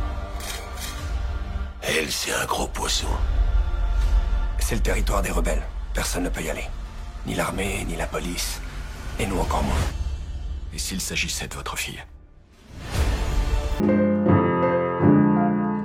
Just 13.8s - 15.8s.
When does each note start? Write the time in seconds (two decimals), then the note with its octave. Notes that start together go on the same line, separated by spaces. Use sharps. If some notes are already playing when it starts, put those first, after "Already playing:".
Already playing: G2 F3 G#3
13.89 C5
14.26 F2 C3 F3
14.62 C5
15.00 F2 D3 F3 G#3
15.36 F5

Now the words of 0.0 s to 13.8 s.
Elle, c'est un gros poisson. C'est le territoire des rebelles. Personne ne peut y aller. Ni l'armée, ni la police. Et nous encore moins. Et s'il s'agissait de votre fille